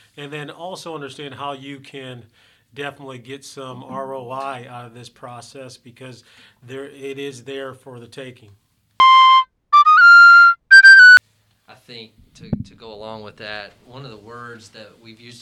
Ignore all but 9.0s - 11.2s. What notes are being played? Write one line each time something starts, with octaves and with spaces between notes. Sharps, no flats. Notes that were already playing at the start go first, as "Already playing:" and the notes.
Already playing: C6
D6
D#6
F#6
F6
G6
G6
G6
F#6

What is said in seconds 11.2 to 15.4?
I think to, to go along with that, one of the words that we've used